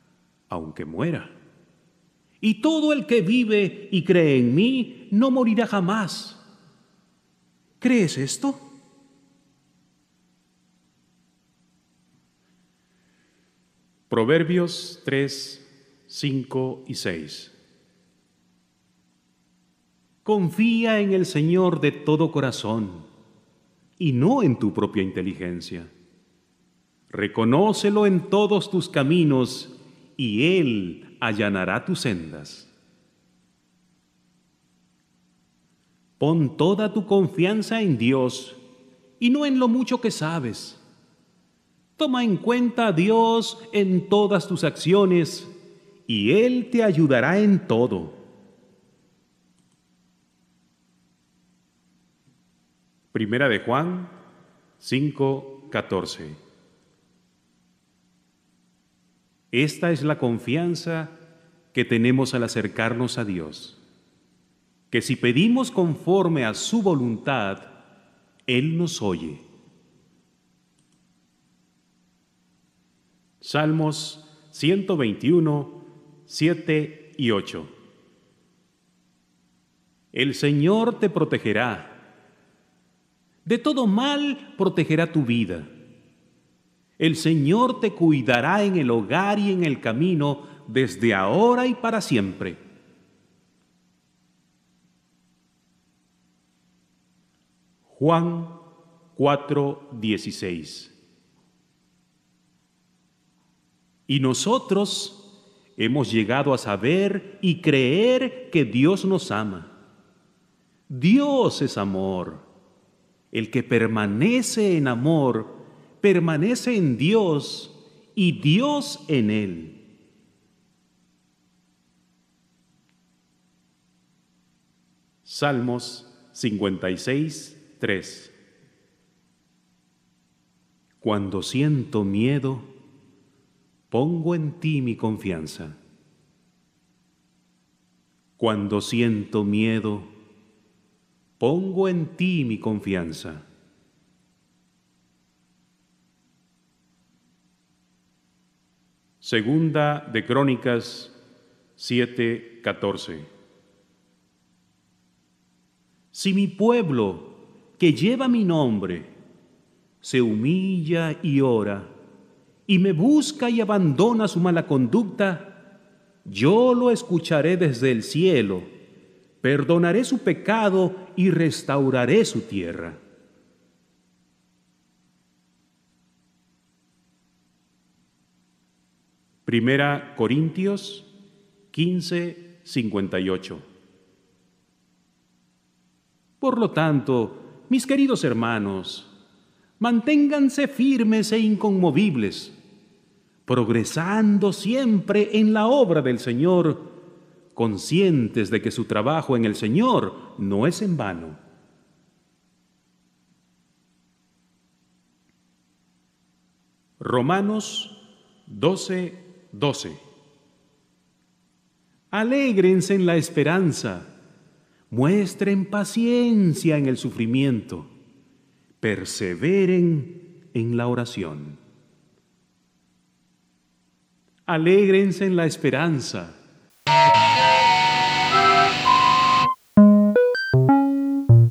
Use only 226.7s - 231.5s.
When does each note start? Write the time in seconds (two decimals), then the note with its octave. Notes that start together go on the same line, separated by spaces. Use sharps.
226.87 D3 E5 A#5
227.14 A2 C#4
227.36 D2 B3 C5 E5 A5
227.68 F#5
228.31 G4 F5 E6
228.85 B5 C6
229.77 G#3
230.16 B4
230.35 G6
230.54 C3
230.69 C#4
231.29 A#2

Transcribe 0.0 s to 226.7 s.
aunque muera. Y todo el que vive y cree en mí no morirá jamás. ¿Crees esto? Proverbios 3, 5 y 6 Confía en el Señor de todo corazón y no en tu propia inteligencia. Reconócelo en todos tus caminos y Él allanará tus sendas. Pon toda tu confianza en Dios y no en lo mucho que sabes. Toma en cuenta a Dios en todas tus acciones y Él te ayudará en todo. Primera de Juan 5:14. Esta es la confianza que tenemos al acercarnos a Dios, que si pedimos conforme a su voluntad, Él nos oye. Salmos 121, 7 y 8. El Señor te protegerá de todo mal protegerá tu vida. El Señor te cuidará en el hogar y en el camino desde ahora y para siempre. Juan 4:16 Y nosotros hemos llegado a saber y creer que Dios nos ama. Dios es amor. El que permanece en amor, permanece en Dios y Dios en él. Salmos 56, 3 Cuando siento miedo, pongo en ti mi confianza. Cuando siento miedo, pongo en ti mi confianza. Segunda de Crónicas 7:14. Si mi pueblo, que lleva mi nombre, se humilla y ora, y me busca y abandona su mala conducta, yo lo escucharé desde el cielo perdonaré su pecado y restauraré su tierra. Primera Corintios 15, 58. Por lo tanto, mis queridos hermanos, manténganse firmes e inconmovibles, progresando siempre en la obra del Señor, conscientes de que su trabajo en el Señor no es en vano. Romanos 12, 12. Alégrense en la esperanza, muestren paciencia en el sufrimiento, perseveren en la oración. Alégrense en la esperanza,